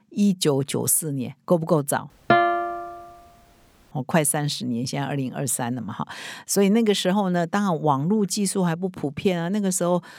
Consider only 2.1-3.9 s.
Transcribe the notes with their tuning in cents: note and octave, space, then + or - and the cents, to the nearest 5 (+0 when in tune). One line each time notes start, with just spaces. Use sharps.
F4 -10 D5 +10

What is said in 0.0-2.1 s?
一九九四年，够不够早？